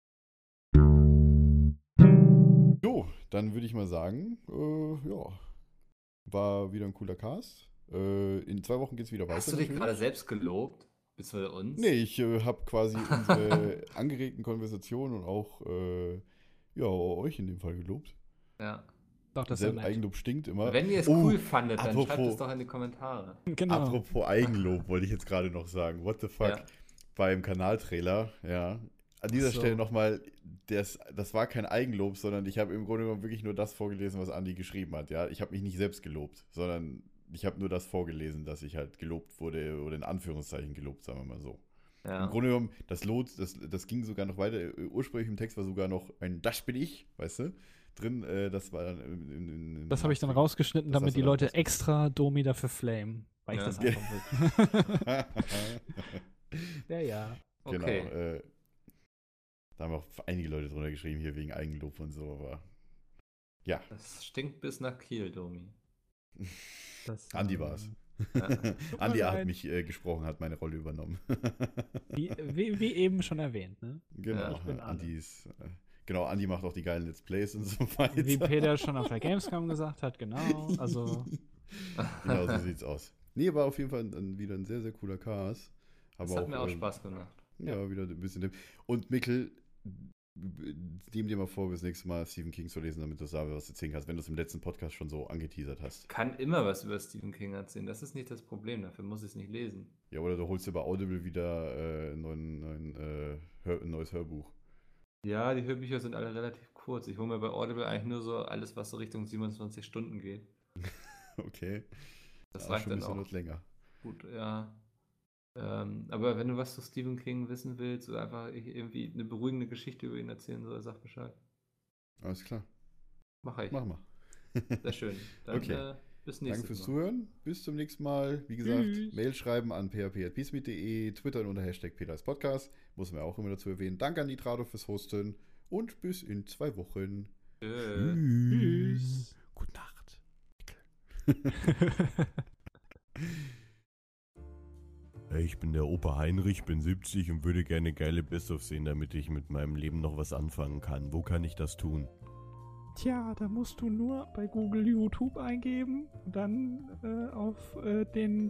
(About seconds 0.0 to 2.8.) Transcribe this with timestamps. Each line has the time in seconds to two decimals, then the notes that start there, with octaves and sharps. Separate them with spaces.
0.75 D2
1.99 C3 D#3 F#3 G3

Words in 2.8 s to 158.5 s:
So, dann würde ich mal sagen, äh, ja, war wieder ein cooler Cast. Äh, in zwei Wochen geht es wieder weiter. Hast du dich natürlich. gerade selbst gelobt? Bist du uns? Nee, ich äh, habe quasi unsere angeregten Konversationen und auch äh, ja, euch in dem Fall gelobt. Ja. Doch, das Selbst. Eigenlob stinkt immer. Wenn ihr es Oh, cool fandet, dann schreibt apropos- es doch in die Kommentare. Genau. Apropos Eigenlob, wollte ich jetzt gerade noch sagen. What the fuck? Ja. Beim Kanaltrailer, ja. An dieser so. Stelle nochmal, das, das war kein Eigenlob, sondern ich habe im Grunde genommen wirklich nur das vorgelesen, was Andi geschrieben hat. Ja, ich habe mich nicht selbst gelobt, sondern ich habe nur das vorgelesen, dass ich halt gelobt wurde oder in Anführungszeichen gelobt, sagen wir mal so. Im Ja. Grunde genommen, das Lot, das, das ging sogar noch weiter. Ursprünglich im Text war sogar noch ein Das bin ich, weißt du, drin. Äh, das war dann in, in, in Das habe ich dann rausgeschnitten, damit die Leute extra Domi dafür flamen. Weil ich Ja. das einfach will. ja, ja. Genau. Okay. Äh, da haben auch einige Leute drunter geschrieben, hier wegen Eigenlob und so, aber ja, Das stinkt bis nach Kiel, Domi. Das, Andi ähm, war's. Andi mir hat leid. mich äh, gesprochen, hat meine Rolle übernommen. Wie, wie, wie eben schon erwähnt, ne? genau, bin Andi. Andi ist, äh, genau, Andi macht auch die geilen Let's Plays und so weiter. Wie Peter schon auf der Gamescom gesagt hat, genau. Also, genau, so sieht's aus. Nee, war auf jeden Fall ein, wieder ein sehr, sehr cooler Cast. Das hat mir auch äh, Spaß gemacht. Ja, wieder ein bisschen. Und Mikkel, nehm dir mal vor, bis nächstes Mal Stephen King zu lesen, damit du sagst, was du erzählen kannst, wenn du es im letzten Podcast schon so angeteasert hast. Kann immer was über Stephen King erzählen. Das ist nicht das Problem. Dafür muss ich es nicht lesen. Ja, oder du holst dir bei Audible wieder äh, ein, neuen, neuen, äh, Hör, ein neues Hörbuch. Ja, die Hörbücher sind alle relativ kurz. Ich hole mir bei Audible eigentlich nur so alles, was so Richtung 27 Stunden geht. Okay. Das Ja, reicht dann auch. länger. Gut, ja. Ähm, aber wenn du was zu Stephen King wissen willst oder einfach irgendwie eine beruhigende Geschichte über ihn erzählen soll, sag Bescheid. Alles klar. Mach ich. Mach mal. Sehr schön. Dann Okay. äh, bis Danke nächstes fürs Mal. Zuhören. Bis zum nächsten Mal. Wie gesagt, Tschüss. Mail schreiben an php.peacemeet.de, twittern unter Hashtag Podcast. Muss man auch immer dazu erwähnen. Danke an Nitrado fürs Hosten und bis in zwei Wochen. Tschö. tschüss. Gute Nacht. Ich bin der Opa Heinrich, bin 70 und würde gerne geile Best-of sehen, damit ich mit meinem Leben noch was anfangen kann. Wo kann ich das tun? Tja, da musst du nur bei Google YouTube eingeben und dann äh, auf äh, den